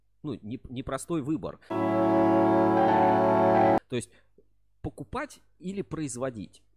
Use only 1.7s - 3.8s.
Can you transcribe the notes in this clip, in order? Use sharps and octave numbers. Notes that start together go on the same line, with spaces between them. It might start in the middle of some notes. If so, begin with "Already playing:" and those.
Already playing: A2 F#3 C#4 E4 E5
G5
F#5 A5
G5 B5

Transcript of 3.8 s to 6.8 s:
То есть покупать или производить.